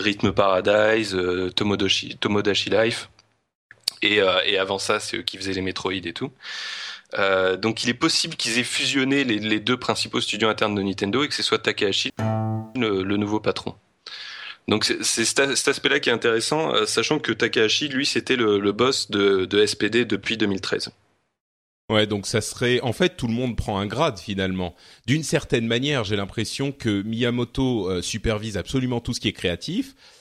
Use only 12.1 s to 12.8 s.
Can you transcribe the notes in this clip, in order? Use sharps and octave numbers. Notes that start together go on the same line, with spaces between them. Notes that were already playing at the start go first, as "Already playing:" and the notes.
A2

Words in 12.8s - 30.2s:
le, nouveau patron. Donc c'est cet aspect-là qui est intéressant, euh, sachant que Takahashi, lui, c'était le, boss de, SPD depuis 2013. Ouais, donc ça serait en fait tout le monde prend un grade finalement. D'une certaine manière, j'ai l'impression que Miyamoto euh, supervise absolument tout ce qui est créatif